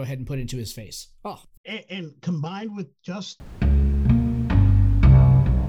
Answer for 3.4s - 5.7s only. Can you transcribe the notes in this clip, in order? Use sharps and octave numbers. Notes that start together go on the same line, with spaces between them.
C#2
B2 A#3
G1 C#4
C2 F#2
B1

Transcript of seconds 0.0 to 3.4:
ahead and put into his face. Oh, and, and combined with just